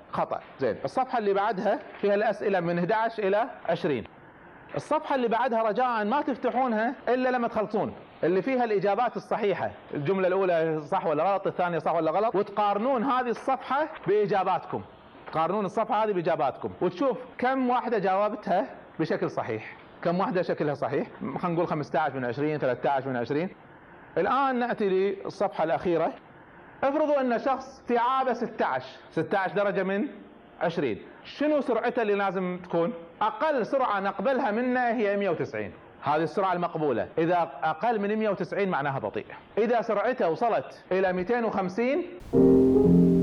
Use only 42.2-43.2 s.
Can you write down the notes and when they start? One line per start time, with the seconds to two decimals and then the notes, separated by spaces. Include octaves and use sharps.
42.33 F1 F2 C3 A#4
42.74 G#4
42.84 F1 F2 C3 A4